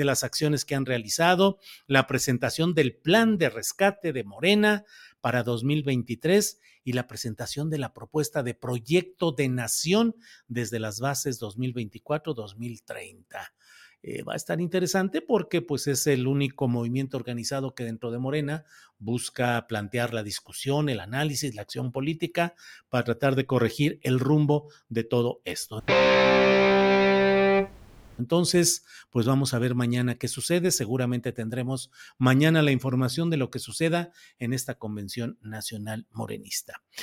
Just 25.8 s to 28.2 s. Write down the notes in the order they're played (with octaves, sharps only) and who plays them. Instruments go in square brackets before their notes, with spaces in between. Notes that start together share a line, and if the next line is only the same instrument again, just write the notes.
[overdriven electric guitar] G3 C5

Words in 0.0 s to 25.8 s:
las acciones que han realizado, la presentación del plan de rescate de Morena para 2023 y la presentación de la propuesta de proyecto de nación desde las bases 2024-2030. Eh, va a estar interesante porque pues es el único movimiento organizado que dentro de Morena busca plantear la discusión, el análisis, la acción política para tratar de corregir el rumbo de todo esto.